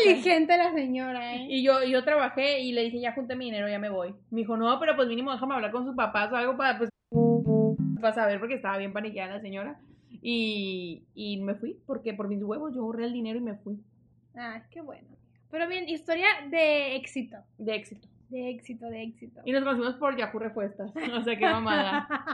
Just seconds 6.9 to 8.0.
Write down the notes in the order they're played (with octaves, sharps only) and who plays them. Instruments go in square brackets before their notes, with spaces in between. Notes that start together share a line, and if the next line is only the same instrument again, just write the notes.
[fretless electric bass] D#3 G3 C4 [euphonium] A#3
[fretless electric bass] D#3 G3 C4 [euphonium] A3
[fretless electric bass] D#3 G3 C4